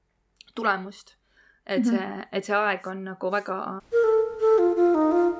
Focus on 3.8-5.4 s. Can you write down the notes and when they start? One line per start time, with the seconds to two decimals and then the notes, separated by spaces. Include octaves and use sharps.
3.93 A#4
4.04 A4
4.40 A4
4.58 F4
4.76 F4
4.95 D#4
5.12 F4